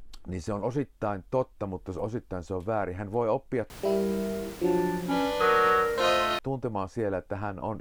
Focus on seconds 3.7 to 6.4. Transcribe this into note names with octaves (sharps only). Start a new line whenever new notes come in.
G3 E4 A#4
F3 F#3 D4
C#4 D4 B4
F#3 A#4 D#6
A3 F4 C5 D#5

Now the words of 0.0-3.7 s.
niin se on osittain totta, mutta osittain se on väärin. Hän voi oppia